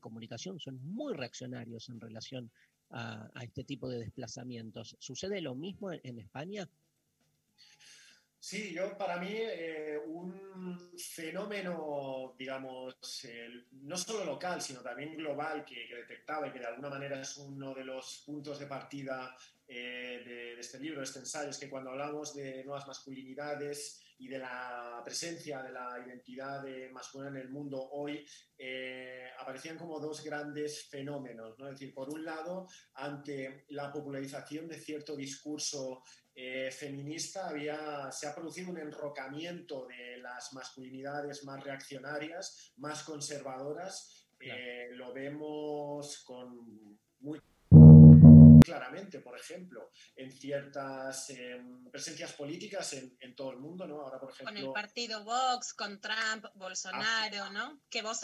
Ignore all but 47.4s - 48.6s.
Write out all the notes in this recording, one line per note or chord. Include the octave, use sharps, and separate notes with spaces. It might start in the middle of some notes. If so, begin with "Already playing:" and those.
F#2 D#3 A#3
F#2 D#3 A#3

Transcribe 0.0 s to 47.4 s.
comunicación son muy reaccionarios en relación a, a este tipo de desplazamientos. ¿Sucede lo mismo en, en España? Sí, yo para mí eh, un fenómeno, digamos, eh, no solo local, sino también global que, que detectaba y que de alguna manera es uno de los puntos de partida eh, de, de este libro, de este ensayo, es que cuando hablamos de nuevas masculinidades y de la presencia de la identidad de masculina en el mundo hoy, eh, aparecían como dos grandes fenómenos. ¿no? Es decir, por un lado, ante la popularización de cierto discurso eh, feminista había, se ha producido un enrocamiento de las masculinidades más reaccionarias, más conservadoras. Eh, lo vemos con, muy